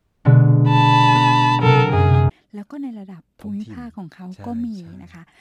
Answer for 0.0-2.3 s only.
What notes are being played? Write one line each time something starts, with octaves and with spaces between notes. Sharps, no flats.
B2 D3 G#3
A5 B5
B3 B4
C3 F#3 A4 A#4
F#2 G#4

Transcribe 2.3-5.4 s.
แล้วก็ในระดับภูมิภาคของเขาก็มีนะคะ